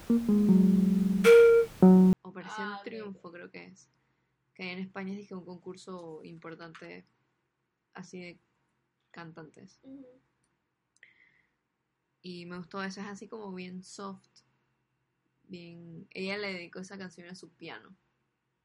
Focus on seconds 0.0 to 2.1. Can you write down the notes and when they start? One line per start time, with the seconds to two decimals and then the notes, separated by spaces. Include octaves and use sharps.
0.10 A#3
0.29 G#3
0.49 F#3
1.25 A#4
1.82 F#3